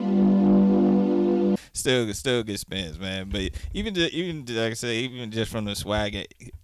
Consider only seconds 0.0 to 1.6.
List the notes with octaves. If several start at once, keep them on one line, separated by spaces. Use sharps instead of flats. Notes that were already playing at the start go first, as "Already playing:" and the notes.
Already playing: G3 B3 D4 F4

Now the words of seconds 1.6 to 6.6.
still, still good spins, man. But even, ju- even like I say, even just from the swag, it-